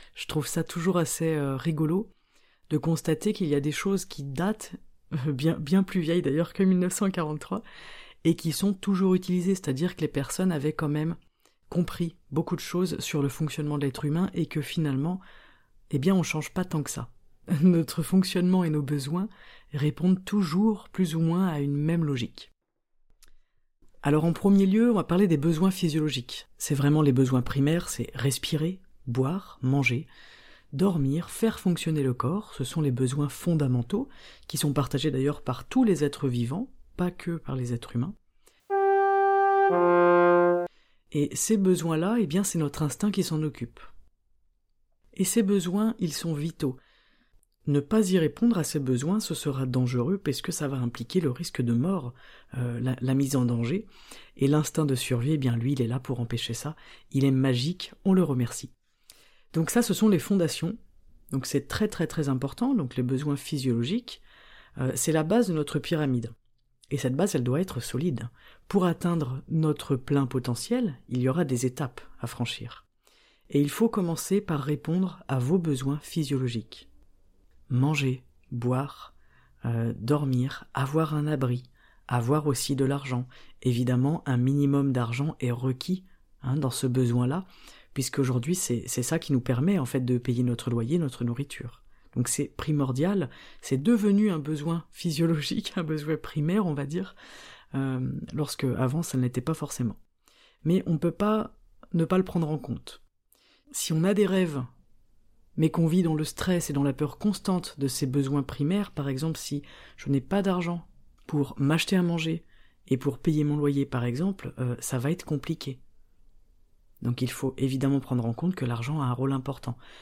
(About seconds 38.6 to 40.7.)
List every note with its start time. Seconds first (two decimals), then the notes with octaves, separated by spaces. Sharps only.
38.72 G4
39.70 F3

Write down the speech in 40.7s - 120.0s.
Et ces besoins-là, eh bien c'est notre instinct qui s'en occupe. Et ces besoins, ils sont vitaux. Ne pas y répondre à ces besoins, ce sera dangereux parce que ça va impliquer le risque de mort, euh, la, mise en danger. Et l'instinct de survie, eh bien lui, il est là pour empêcher ça. Il est magique, on le remercie. Donc ça, ce sont les fondations. Donc c'est très très très important. Donc les besoins physiologiques, euh, c'est la base de notre pyramide. Et cette base, elle doit être solide. Pour atteindre notre plein potentiel, il y aura des étapes à franchir. Et il faut commencer par répondre à vos besoins physiologiques manger, boire, euh, dormir, avoir un abri, avoir aussi de l'argent. Évidemment, un minimum d'argent est requis hein, dans ce besoin-là, puisqu'aujourd'hui c'est c'est ça qui nous permet en fait de payer notre loyer, notre nourriture. Donc c'est primordial, c'est devenu un besoin physiologique, un besoin primaire, on va dire, euh, lorsque avant ça ne l'était pas forcément. Mais on ne peut pas ne pas le prendre en compte. Si on a des rêves mais qu'on vit dans le stress et dans la peur constante de ses besoins primaires, par exemple si je n'ai pas d'argent pour m'acheter à manger et pour payer mon loyer par exemple, euh, ça va être compliqué. Donc il faut évidemment prendre en compte que l'argent a un rôle important.